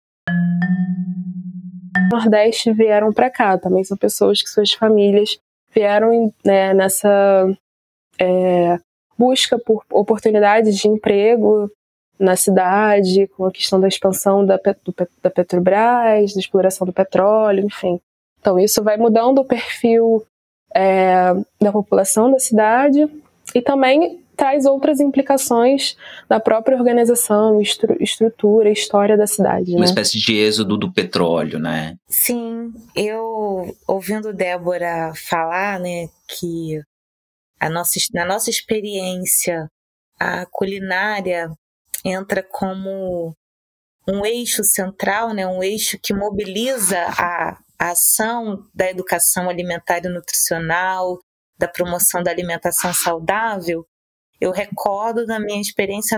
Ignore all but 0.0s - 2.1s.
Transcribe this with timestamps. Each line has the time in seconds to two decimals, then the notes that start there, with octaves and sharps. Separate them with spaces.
0.28 F3
0.62 F#3
1.95 F#3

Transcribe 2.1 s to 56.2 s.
Nordeste e vieram para cá. Também são pessoas que suas famílias vieram né, nessa é, busca por oportunidades de emprego na cidade, com a questão da expansão da, do, da Petrobras, da exploração do petróleo, enfim. Então, isso vai mudando o perfil é, da população da cidade e também traz outras implicações da própria organização, estru estrutura, história da cidade. Uma né? espécie de êxodo do petróleo, né? Sim, eu ouvindo Débora falar, né, que a nossa, na nossa experiência a culinária entra como um eixo central, né, um eixo que mobiliza a, a ação da educação alimentar e nutricional, da promoção da alimentação saudável, eu recordo da minha experiência